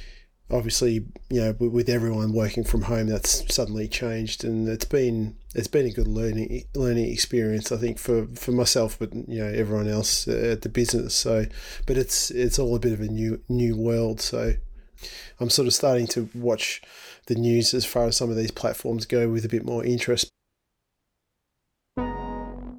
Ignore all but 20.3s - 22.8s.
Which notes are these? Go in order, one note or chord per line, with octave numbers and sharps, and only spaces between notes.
F#1 G#3 B3 A#5